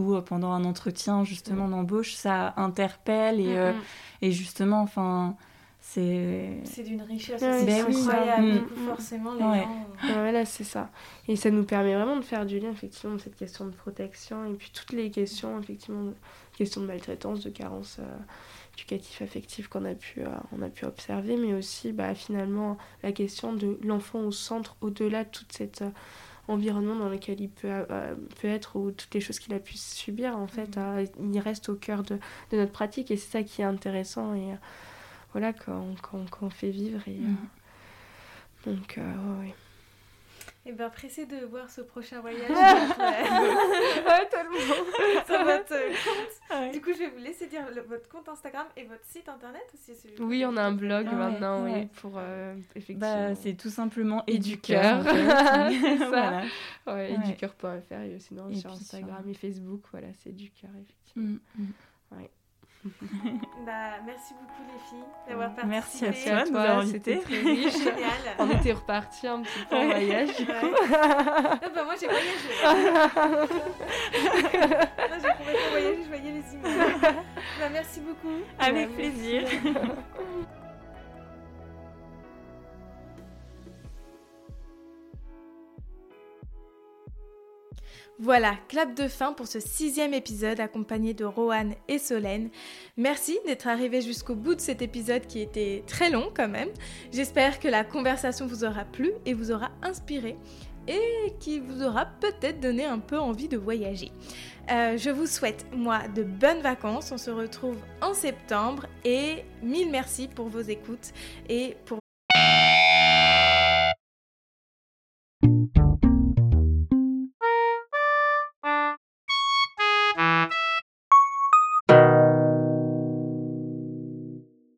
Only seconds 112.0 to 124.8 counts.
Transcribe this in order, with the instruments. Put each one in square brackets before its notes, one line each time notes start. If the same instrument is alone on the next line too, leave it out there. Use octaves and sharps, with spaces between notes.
[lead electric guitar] E5 F#5
[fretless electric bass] A#2 D4
F#1 C#2 D3
E1 B1 A#3 C4
A#2
D#2
C4
[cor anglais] A#4
D5
D4
[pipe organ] C#6
G#4
E3
E5
[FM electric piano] C#6
D#6
[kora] B2 D#3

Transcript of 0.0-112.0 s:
ou euh, pendant un entretien justement d'embauche, ça interpelle et, mm, mm. et justement, enfin. C'est c'est d'une richesse ben incroyable, mm. du coup, forcément, les ouais. Voilà, c'est ça. Et ça nous permet vraiment de faire du lien, effectivement, de cette question de protection et puis toutes les questions, effectivement, questions de maltraitance, de carence éducatif affectif qu'on a pu euh, on a pu observer mais aussi bah, finalement la question de l'enfant au centre au-delà de tout cet euh, environnement dans lequel il peut, euh, peut être ou toutes les choses qu'il a pu subir en fait mmh. il reste au cœur de, de notre pratique et c'est ça qui est intéressant et voilà qu'on fait vivre et mmh. donc ouais. Et eh bien, pressé de voir ce prochain voyage. ouais, tellement. Sur votre compte. Du coup, je vais vous laisser dire votre compte Instagram et votre site internet aussi. Oui, on a un blog ah maintenant, oui, pour euh, effectivement. Bah, c'est tout simplement Éducœur. voilà. Ouais, éducœur.fr et sinon sur Instagram et Facebook, voilà, c'est Éducœur, effectivement. Mm, mm. Ouais. bah, merci beaucoup les filles d'avoir participé. Merci à toi, c'était très riche. Génial. On était repartis un petit peu en voyage du coup. bah, moi j'ai voyagé. moi j'ai complètement voyagé, je voyais les images. bah, merci beaucoup. Avec plaisir. Voilà, clap de fin pour ce sixième épisode accompagné de Rohan et Solène. Merci d'être arrivé jusqu'au bout de cet épisode qui était très long quand même. J'espère que la conversation vous aura plu et vous aura inspiré et qui vous aura peut-être donné un peu envie de voyager. Euh, je vous souhaite, moi, de bonnes vacances. On se retrouve en septembre et mille merci pour vos écoutes et pour